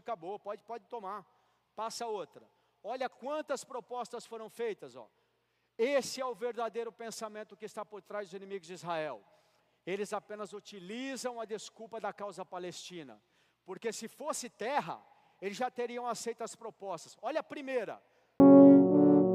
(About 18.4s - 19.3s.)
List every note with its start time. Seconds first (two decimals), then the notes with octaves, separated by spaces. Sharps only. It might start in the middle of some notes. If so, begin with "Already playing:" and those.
Already playing: A#2 C#3 F#3 C#4
18.89 D3 D4